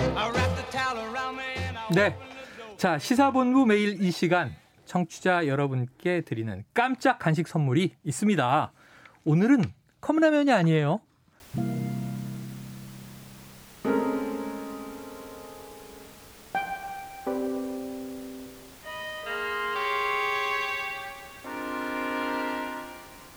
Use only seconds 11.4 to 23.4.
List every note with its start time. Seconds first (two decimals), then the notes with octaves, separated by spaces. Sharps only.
11.54 C3 E3 G3 A#3 E4 F5
13.85 G#3 A3 C4 C#4 A#4
16.55 G5
17.27 C4 G4 B4 D5
18.84 D#5 B5
19.26 A#3 G#4 C6
19.76 G4 C#5
21.45 G#3 C4 D4 F4 G4 A#4